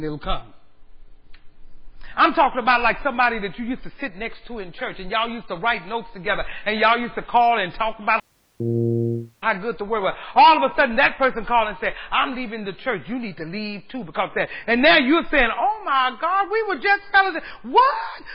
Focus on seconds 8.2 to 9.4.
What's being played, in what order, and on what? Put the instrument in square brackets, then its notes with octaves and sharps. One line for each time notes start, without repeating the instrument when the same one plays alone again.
[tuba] A#2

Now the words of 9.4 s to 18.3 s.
how good the word was. All of a sudden that person called and said, I'm leaving the church. You need to leave too because that. And now you're saying, oh my God, we were just fellas. What?